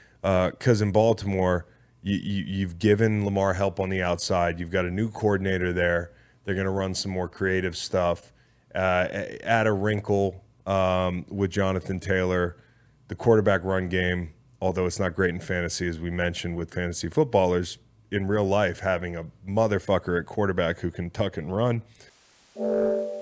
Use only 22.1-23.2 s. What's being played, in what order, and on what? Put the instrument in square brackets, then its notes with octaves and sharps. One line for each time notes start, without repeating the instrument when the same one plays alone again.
[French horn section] A3 G4 B4 D5